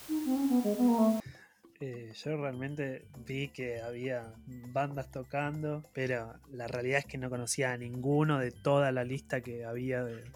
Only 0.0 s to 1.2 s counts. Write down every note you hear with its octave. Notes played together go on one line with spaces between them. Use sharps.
D#4
C4
C#4
B3
G#3
B3
A#3
A3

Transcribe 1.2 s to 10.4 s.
Eh, yo realmente vi que había bandas tocando, pero la realidad es que no conocía a ninguno de toda la lista que había de,